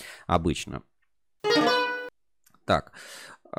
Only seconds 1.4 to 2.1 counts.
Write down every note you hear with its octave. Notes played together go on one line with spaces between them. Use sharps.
G#4
A#4
D4
A#3
B4